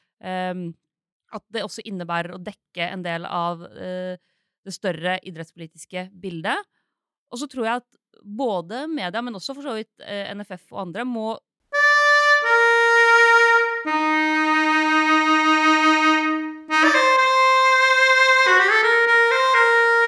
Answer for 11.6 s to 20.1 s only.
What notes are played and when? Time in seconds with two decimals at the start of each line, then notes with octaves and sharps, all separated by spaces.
11.74 D5
12.45 A#4
13.87 D#4
16.70 D#4
16.84 D5
16.95 C5
17.18 C5
18.47 F#4
18.60 G4
18.71 A4
18.83 A#4
19.07 A#4
19.31 C5
19.54 A#4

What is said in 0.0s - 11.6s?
Um, at det også innebærer å dekke en del av det større idrettspolitiske bildet. Og så tror jeg at både media, men også for så vidt NFF og andre, må